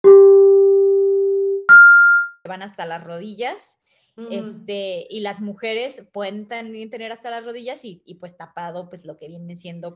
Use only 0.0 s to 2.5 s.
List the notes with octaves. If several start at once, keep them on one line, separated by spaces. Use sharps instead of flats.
G4
F6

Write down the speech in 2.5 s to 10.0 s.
van hasta las rodillas. Este, y las mujeres pueden también tener hasta las rodillas y, y pues tapado pues lo que viene siendo